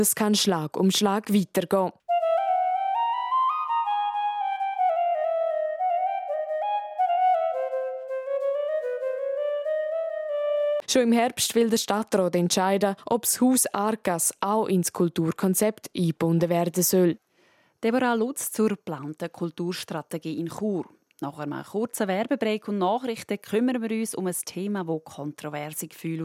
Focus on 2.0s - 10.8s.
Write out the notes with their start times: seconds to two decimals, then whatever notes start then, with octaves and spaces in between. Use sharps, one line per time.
2.08 F5
2.20 E5
2.37 G5
2.48 F#5
2.75 G5
2.94 A#5
3.13 B5
3.31 C6
3.49 D#6
3.67 A#5
3.85 G#5
4.13 G#5
4.41 G5
4.59 G5
4.77 F#5
4.89 E5
4.96 F5
5.14 D#5
5.24 E5
5.50 D#5
5.79 F#5
5.90 F5
5.97 F#5
6.06 G5
6.28 D5
6.33 D#5
6.48 D#5
6.61 G#5
6.98 F#5
7.07 F5
7.17 F#5
7.34 E5
7.53 C5
7.71 C5
8.08 C5
8.26 C#5
8.40 C#5
8.54 D5
8.68 D#5
8.82 B4
9.00 C5
9.18 C#5
9.37 D5
9.64 D#5
9.91 E5
10.09 D#5
10.29 D5